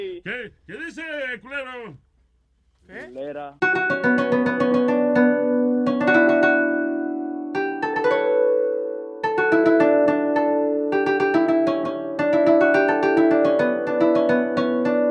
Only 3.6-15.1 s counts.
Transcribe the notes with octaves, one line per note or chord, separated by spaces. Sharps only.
F#4
F#4
C#4
B3
C#4
B3
B3
C#4
C#4
D4
B3
C#4
D4
F#4
E4
F#4
F#4
G4
A4
A4
B4
C#5
A4
F#4
E4
E4
D4
D4
A4
G4
G4
G4
E4
E4
C#4
C#4
D4
E4
E4
F#4
G4
A4
G4
E4
D4
C#4
B3
D4
E4
C#4
B3
C#4
D4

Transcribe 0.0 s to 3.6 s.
¿qué, ¿qué dice, culero? Culera.